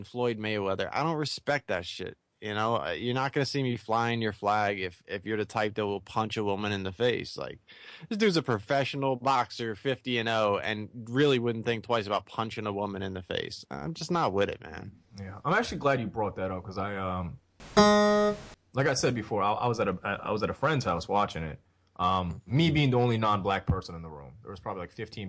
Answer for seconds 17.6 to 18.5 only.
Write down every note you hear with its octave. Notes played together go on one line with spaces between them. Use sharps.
G#3